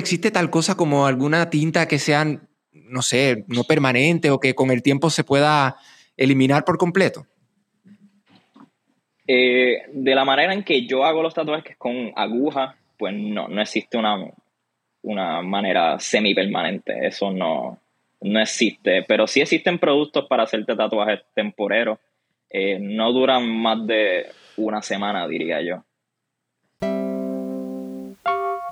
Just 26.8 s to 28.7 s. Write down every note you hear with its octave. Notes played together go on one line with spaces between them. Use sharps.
G3 C4 E5
G4 F5 C#6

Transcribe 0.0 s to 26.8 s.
¿Existe tal cosa como alguna tinta que sea, no sé, no permanente o que con el tiempo se pueda eliminar por completo? Eh, de la manera en que yo hago los tatuajes, que es con aguja, pues no, no existe una, una manera semipermanente. Eso no, no existe. Pero sí existen productos para hacerte tatuajes temporeros. Eh, no duran más de una semana, diría yo.